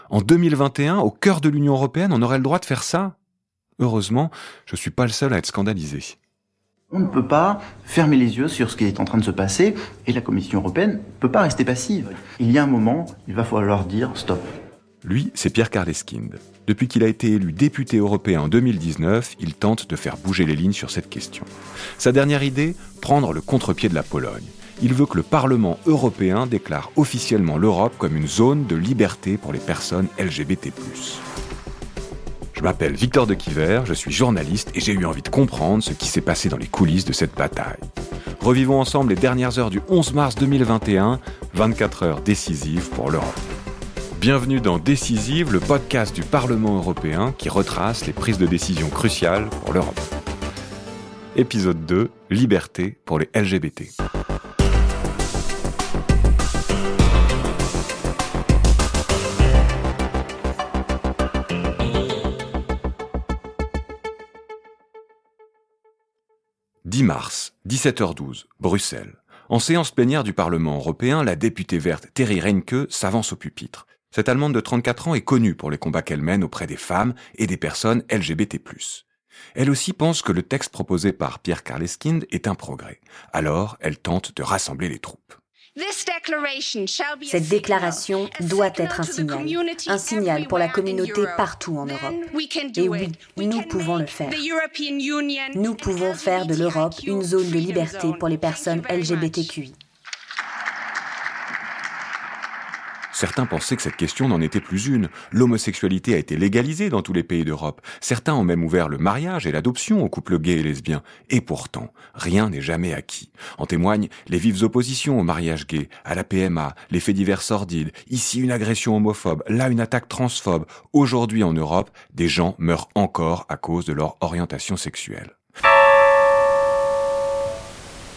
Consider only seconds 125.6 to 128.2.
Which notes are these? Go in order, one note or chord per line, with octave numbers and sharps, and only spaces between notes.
C#5 E5 A5 A#5 D6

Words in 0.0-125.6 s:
En 2021, au cœur de l'Union européenne, on aurait le droit de faire ça? Heureusement, je ne suis pas le seul à être scandalisé. On ne peut pas fermer les yeux sur ce qui est en train de se passer et la Commission européenne ne peut pas rester passive. Il y a un moment, il va falloir dire stop. Lui, c'est Pierre Karleskind. Depuis qu'il a été élu député européen en 2019, il tente de faire bouger les lignes sur cette question. Sa dernière idée Prendre le contre-pied de la Pologne. Il veut que le Parlement européen déclare officiellement l'Europe comme une zone de liberté pour les personnes LGBT. Je m'appelle Victor de Quiver, je suis journaliste et j'ai eu envie de comprendre ce qui s'est passé dans les coulisses de cette bataille. Revivons ensemble les dernières heures du 11 mars 2021, 24 heures décisives pour l'Europe. Bienvenue dans Décisive, le podcast du Parlement européen qui retrace les prises de décision cruciales pour l'Europe. Épisode 2, Liberté pour les LGBT. Mars, 17h12, Bruxelles. En séance plénière du Parlement européen, la députée verte Terry Reinke s'avance au pupitre. Cette Allemande de 34 ans est connue pour les combats qu'elle mène auprès des femmes et des personnes LGBT+. Elle aussi pense que le texte proposé par Pierre Karleskind est un progrès. Alors, elle tente de rassembler les troupes. Cette déclaration doit être un signal, un signal pour la communauté partout en Europe. Et oui, nous pouvons le faire. Nous pouvons faire de l'Europe une zone de liberté pour les personnes LGBTQI. Certains pensaient que cette question n'en était plus une. L'homosexualité a été légalisée dans tous les pays d'Europe. Certains ont même ouvert le mariage et l'adoption aux couples gays et lesbiens. Et pourtant, rien n'est jamais acquis. En témoignent les vives oppositions au mariage gay, à la PMA, les faits divers sordides, ici une agression homophobe, là une attaque transphobe. Aujourd'hui en Europe, des gens meurent encore à cause de leur orientation sexuelle.